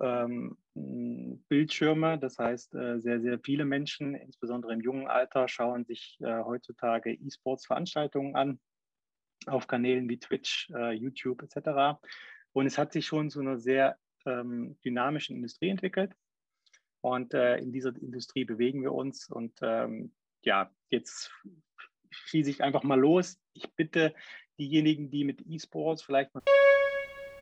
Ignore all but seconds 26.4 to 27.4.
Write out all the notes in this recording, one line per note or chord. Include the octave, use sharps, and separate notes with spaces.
C#5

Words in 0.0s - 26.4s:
ähm, Bildschirme. Das heißt, äh, sehr, sehr viele Menschen, insbesondere im jungen Alter, schauen sich äh, heutzutage E-Sports-Veranstaltungen an auf Kanälen wie Twitch, äh, YouTube etc. Und es hat sich schon zu einer sehr ähm, dynamischen Industrie entwickelt. Und in dieser Industrie bewegen wir uns. Und ähm, ja, jetzt schieße ich einfach mal los. Ich bitte diejenigen, die mit E-Sports vielleicht noch